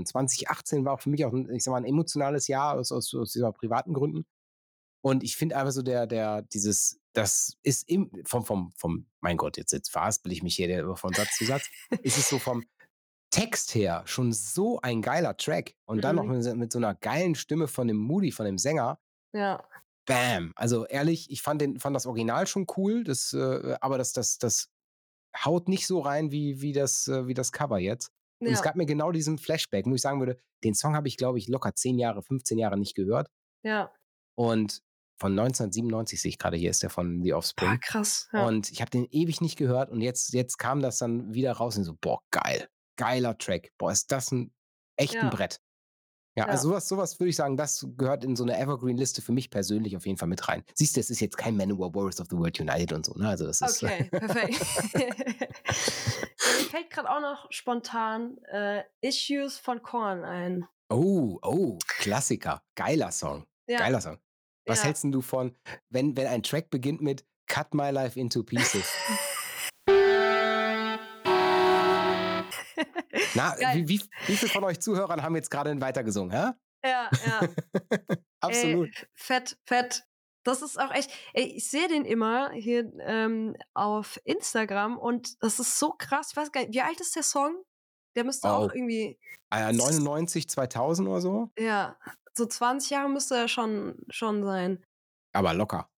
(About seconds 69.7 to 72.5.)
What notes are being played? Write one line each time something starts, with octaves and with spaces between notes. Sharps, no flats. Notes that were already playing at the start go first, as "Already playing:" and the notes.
A3 G4 E5 F#5 G5
F#3 C#4 D#4 E4 F#4